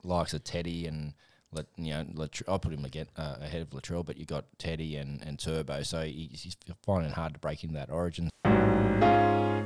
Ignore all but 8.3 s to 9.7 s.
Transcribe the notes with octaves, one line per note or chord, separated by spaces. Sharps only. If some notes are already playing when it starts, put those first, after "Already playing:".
A1 G#2 F#3 G3
G#2 C#4 F4 G#4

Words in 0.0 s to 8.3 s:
Likes of Teddy and Lat- you know, Lat- I put him again, uh, ahead of Latrell, but you got Teddy and, and Turbo, so he's, he's finding it hard to break into that Origin